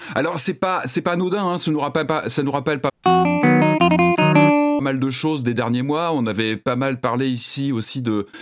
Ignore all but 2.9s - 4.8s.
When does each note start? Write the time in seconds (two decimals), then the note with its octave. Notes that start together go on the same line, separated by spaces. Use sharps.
3.06 F2 F#4
3.25 D4
3.43 D#3 F#3 B3
3.62 D#4
3.80 F2 F4
3.91 D#4
3.99 F4
4.18 D#3 F#3 D#4
4.35 D4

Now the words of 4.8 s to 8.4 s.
mal de choses des derniers mois. On avait pas mal parlé ici aussi de